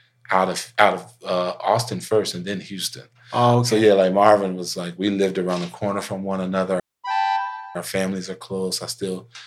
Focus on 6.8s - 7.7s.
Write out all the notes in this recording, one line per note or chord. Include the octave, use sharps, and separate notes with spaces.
G5 A5 B5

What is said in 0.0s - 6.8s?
out of out of uh, Austin first and then Houston. Oh, okay. So yeah, like Marvin was like we lived around the corner from one another.